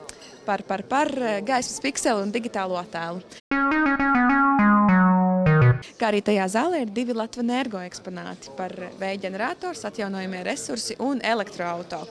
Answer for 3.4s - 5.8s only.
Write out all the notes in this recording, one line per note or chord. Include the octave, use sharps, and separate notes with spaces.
C#4
D#4
C#4
C#4
B3
C#4
G#3
F#3
D#3
B2